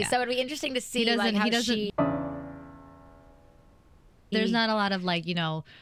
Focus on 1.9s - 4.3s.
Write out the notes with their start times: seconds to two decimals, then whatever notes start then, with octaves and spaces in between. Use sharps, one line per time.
1.98 E2 C#3 D4 D5 E5 D#6